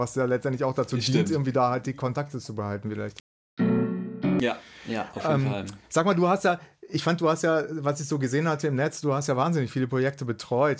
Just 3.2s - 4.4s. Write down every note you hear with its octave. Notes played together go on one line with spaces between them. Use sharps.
B2 F#3 A3
C#3 F#3 D4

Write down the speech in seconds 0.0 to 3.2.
was ja letztendlich auch dazu dient, irgendwie da halt die Kontakte zu behalten vielleicht.